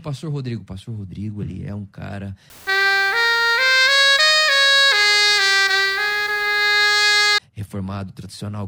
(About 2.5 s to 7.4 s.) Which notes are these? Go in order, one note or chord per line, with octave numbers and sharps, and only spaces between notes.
G4
A#4
C5
C#5
D#5
C#5
G#4
G4
G4
G#4
G#4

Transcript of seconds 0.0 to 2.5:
o pastor Rodrigo, o pastor Rodrigo, ele é um cara